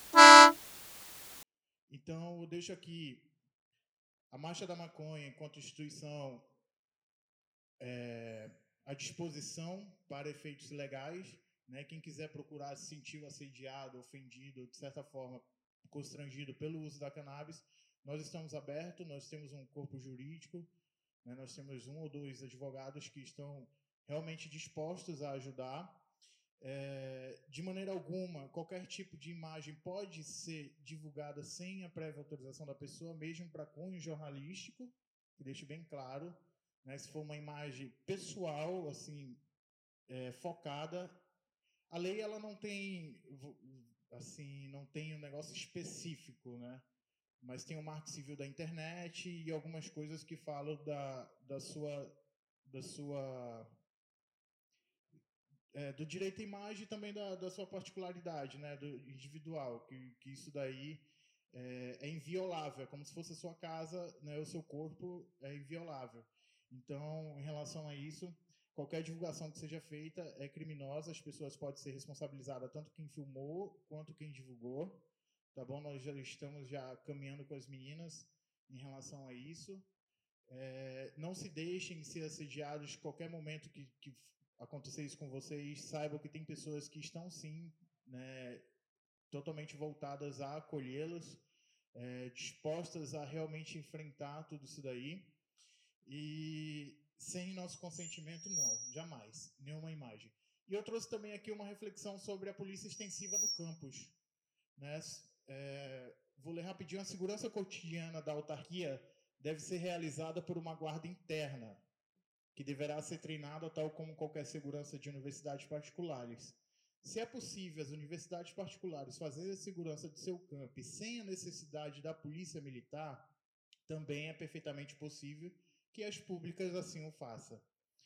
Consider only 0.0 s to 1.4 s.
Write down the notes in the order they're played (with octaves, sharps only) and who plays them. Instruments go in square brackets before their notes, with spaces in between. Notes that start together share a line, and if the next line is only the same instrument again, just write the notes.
[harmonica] D4 E4